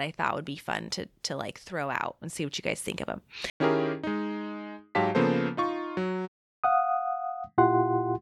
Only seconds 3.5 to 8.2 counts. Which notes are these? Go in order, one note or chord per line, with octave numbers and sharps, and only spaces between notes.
D#3 C#4 E4 G4 G#4 A#4
G#3 D#4
G#2 F#3 G4 F5 A5 B6
C#3 F3 A#3 B3 A4 C5
D#4 F4 C#6
F#3
F5 F#5 D#6
A#2 E4 F4 G4 F#5 C6